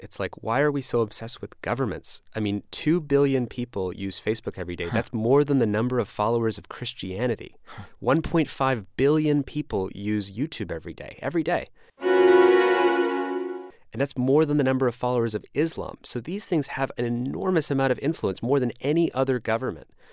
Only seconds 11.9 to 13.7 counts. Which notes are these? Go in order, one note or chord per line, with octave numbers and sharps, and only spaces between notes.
C#4 F4 F#4 A#4 B4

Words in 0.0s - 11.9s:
It's like, why are we so obsessed with governments? I mean, 2 billion people use Facebook every day. That's more than the number of followers of Christianity. 1.5 billion people use YouTube every day, every day.